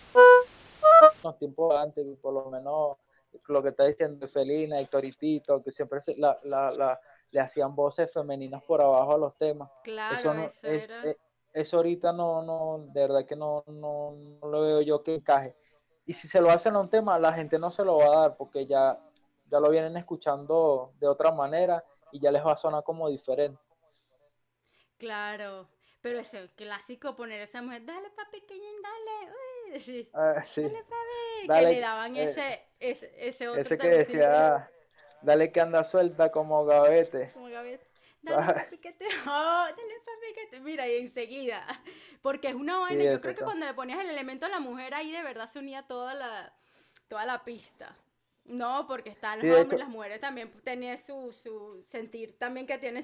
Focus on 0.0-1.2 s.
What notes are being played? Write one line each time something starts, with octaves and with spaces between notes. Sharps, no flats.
B4
D#5
E5
D#5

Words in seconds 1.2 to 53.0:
los tiempos antes, por lo menos lo que está diciendo Felina y Toritito, que siempre la, la, le hacían voces femeninas por abajo a los temas. Claro, eso, eso, era... Eh, eso ahorita no, no, de verdad que no, no, no lo veo yo que encaje. Y si se lo hacen a un tema, la gente no se lo va a dar porque ya, ya lo vienen escuchando de otra manera y ya les va a sonar como diferente. Claro, pero ese clásico poner a esa mujer, dale papi, que dale, uy, sí. Ah, sí. dale papi, que le daban eh, ese, ese, ese otro ese que decía, dale que anda suelta como gavete. Como gavete. Dale papi que te, oh, dale papi que te, mira, y enseguida, porque es una vaina, yo creo que cuando le ponías el elemento a la mujer ahí de verdad se unía toda la, toda la pista. No, porque están los hombres, las mujeres también tenían su, su sentir, también que tienen